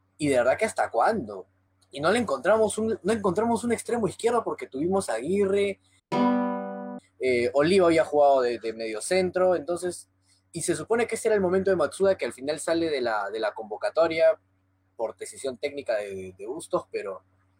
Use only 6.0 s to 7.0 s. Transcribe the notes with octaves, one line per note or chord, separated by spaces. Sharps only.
G3 B3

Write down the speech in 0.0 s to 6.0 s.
y de verdad que hasta cuándo. Y no le encontramos un, no encontramos un extremo izquierdo porque tuvimos a Aguirre,